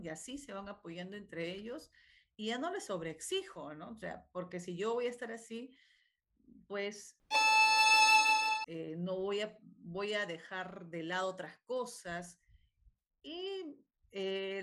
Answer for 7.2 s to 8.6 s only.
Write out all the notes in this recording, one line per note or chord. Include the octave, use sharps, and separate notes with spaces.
A5 E6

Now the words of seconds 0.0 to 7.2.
Y así se van apoyando entre ellos y ya no les sobreexijo, ¿no? O sea, porque si yo voy a estar así, pues